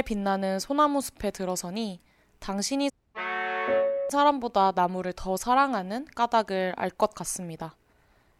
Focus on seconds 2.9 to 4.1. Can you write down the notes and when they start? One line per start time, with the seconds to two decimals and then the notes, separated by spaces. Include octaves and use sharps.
3.16 F#3 A3
3.68 C#5